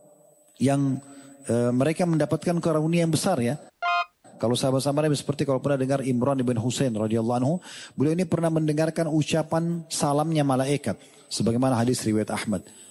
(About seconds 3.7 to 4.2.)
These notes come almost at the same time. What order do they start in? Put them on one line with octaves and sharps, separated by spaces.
F5 C6 D#6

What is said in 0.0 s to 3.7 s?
yang e, mereka mendapatkan karunia yang besar ya.